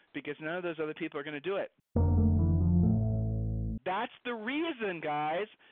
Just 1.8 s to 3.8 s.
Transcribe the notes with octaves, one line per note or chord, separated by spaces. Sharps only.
F1 F2 D3 A#3
A3
E3
F3
A1 A2 A3